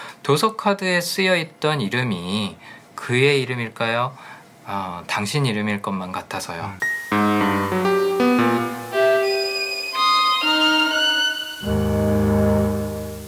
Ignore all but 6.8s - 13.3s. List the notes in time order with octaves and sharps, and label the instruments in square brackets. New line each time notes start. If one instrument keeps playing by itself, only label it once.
[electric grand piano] A#6
G#2
G2
F#3
G4
B3
A#2
[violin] G4 E5
D#7
C6 D#6
D#4 F6
F#6
[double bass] D#2 G#2